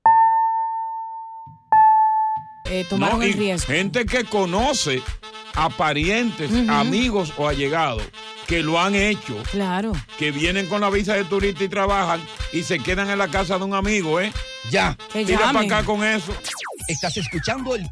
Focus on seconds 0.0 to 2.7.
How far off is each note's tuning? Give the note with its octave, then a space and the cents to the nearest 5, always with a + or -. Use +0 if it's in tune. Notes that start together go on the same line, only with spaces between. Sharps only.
A5 +35
A5 -15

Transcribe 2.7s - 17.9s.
eh, tomaron No, el riesgo? Gente que conoce a parientes, amigos o allegados que lo han hecho, Claro. que vienen con la visa de turista y trabajan y se quedan en la casa de un amigo, ¿eh? Ya. Que Tira para acá con eso. Estás escuchando el